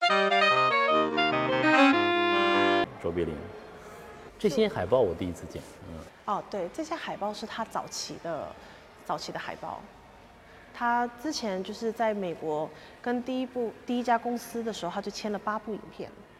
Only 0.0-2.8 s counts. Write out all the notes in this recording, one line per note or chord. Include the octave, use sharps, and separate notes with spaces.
F5
G3 D#5
G3 F5
D#5
C3 D#5
A#3 C#5
D#5
D#2
D#2
F5
C3 D#5
C5
C3
D#4
C4
C#4
G#2 F4
G#2
G3
G2